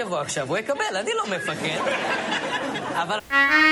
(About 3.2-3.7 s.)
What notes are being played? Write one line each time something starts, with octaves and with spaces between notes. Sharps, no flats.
C#4
D#4